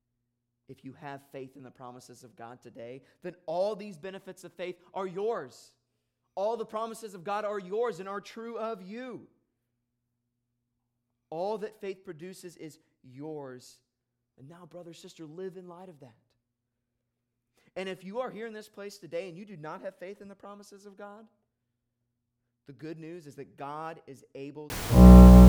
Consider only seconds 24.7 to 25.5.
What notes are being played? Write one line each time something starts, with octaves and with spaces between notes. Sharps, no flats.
B1